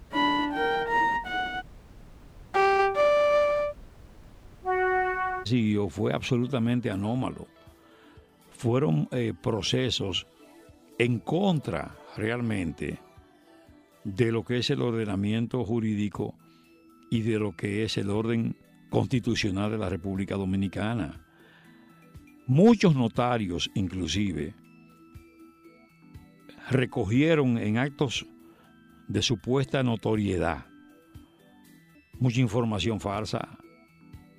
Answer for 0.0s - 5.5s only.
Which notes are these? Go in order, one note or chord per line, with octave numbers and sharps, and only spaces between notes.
D4 B5
A#4 G5
A#5
F#5
G4
D5
F#4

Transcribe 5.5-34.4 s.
siguió fue absolutamente anómalo. Fueron eh, procesos en contra realmente de lo que es el ordenamiento jurídico y de lo que es el orden constitucional de la República Dominicana. Muchos notarios inclusive recogieron en actos de supuesta notoriedad mucha información falsa,